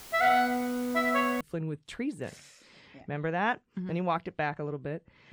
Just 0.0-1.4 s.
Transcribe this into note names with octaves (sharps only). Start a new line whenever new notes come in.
E5
B3 F#5
E5
C#5